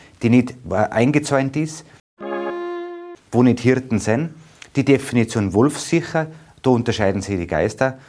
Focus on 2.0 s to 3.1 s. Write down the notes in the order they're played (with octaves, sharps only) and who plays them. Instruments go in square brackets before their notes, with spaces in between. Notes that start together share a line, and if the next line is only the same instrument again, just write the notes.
[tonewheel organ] G#3 C#4 G#4 C#5 [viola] F4